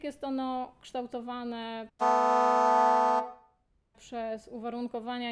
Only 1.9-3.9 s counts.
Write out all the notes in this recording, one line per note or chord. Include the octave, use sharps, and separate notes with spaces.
A3 B3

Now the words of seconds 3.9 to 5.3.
przez uwarunkowania